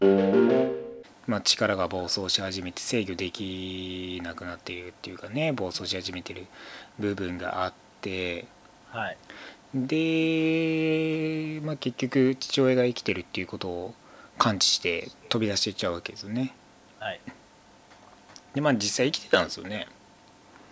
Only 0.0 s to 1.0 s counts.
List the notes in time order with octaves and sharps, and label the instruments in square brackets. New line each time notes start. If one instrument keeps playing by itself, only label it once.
[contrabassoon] G2 [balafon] G4
[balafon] A#4
[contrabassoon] A#2 [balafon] G4
[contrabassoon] C3 [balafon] A#4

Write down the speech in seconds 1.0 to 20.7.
まあ、力が暴走し始めて制御できなくなっているっていうかね暴走し始めてる部分があってはい。で、まあ、結局父親が生きてるっていうことを感知して飛び出していっちゃうわけですよねはい。でまあ実際生きてたんですよね